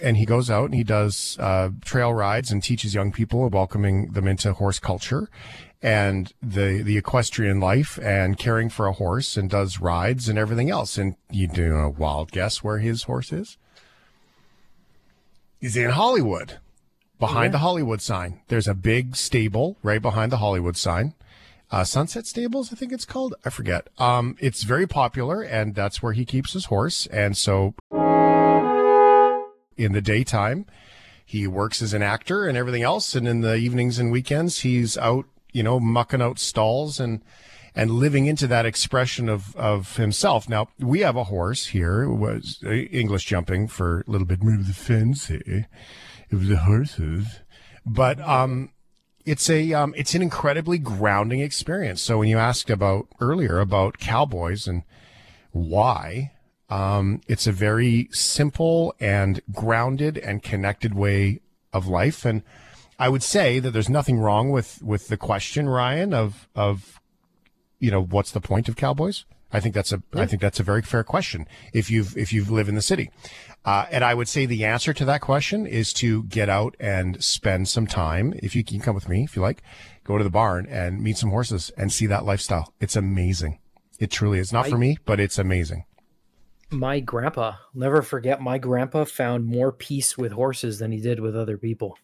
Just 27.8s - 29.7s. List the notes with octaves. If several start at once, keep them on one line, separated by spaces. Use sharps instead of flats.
G#1 E3 C#4 D#4 G#4
B3 G#4